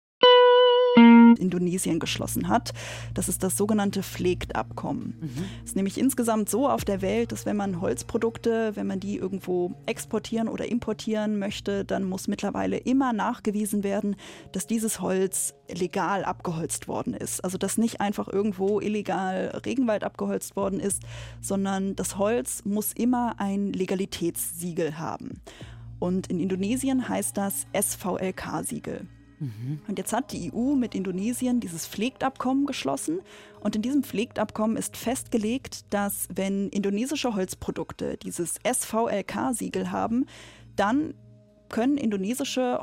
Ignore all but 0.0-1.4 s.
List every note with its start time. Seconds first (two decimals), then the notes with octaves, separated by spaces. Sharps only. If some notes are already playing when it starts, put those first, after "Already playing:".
0.23 B4
0.97 A#3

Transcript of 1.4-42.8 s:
Indonesien geschlossen hat. Das ist das sogenannte FLEGT-Abkommen. Mhm. Es ist nämlich insgesamt so auf der Welt, dass wenn man Holzprodukte, wenn man die irgendwo exportieren oder importieren möchte, dann muss mittlerweile immer nachgewiesen werden, dass dieses Holz legal abgeholzt worden ist. Also dass nicht einfach irgendwo illegal Regenwald abgeholzt worden ist, sondern das Holz muss immer ein Legalitätssiegel haben. Und in Indonesien heißt das SVLK-Siegel. Mhm. Und jetzt hat die EU mit Indonesien dieses Pflegtabkommen geschlossen. Und in diesem Pflegtabkommen ist festgelegt, dass wenn indonesische Holzprodukte dieses SVLK-Siegel haben, dann können indonesische